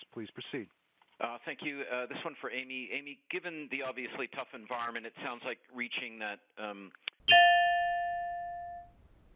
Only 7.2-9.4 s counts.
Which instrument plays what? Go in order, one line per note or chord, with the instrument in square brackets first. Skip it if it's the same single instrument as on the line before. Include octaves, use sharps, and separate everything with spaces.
[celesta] F5 A6 D#7 F7 G7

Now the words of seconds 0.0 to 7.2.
Please proceed. Uh, thank you. Uh, this one for Amy. Amy, given the obviously tough environment, it sounds like reaching that um,